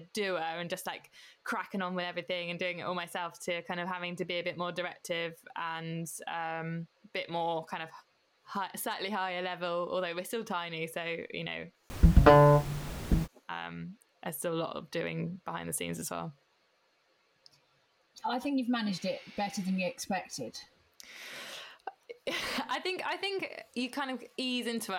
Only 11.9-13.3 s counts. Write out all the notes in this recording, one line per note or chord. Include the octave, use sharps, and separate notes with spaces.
E3
C#3
D3
E3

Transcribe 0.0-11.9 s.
doer and just like cracking on with everything and doing it all myself to kind of having to be a bit more directive and um, a bit more kind of high, slightly higher level although we're still tiny so you know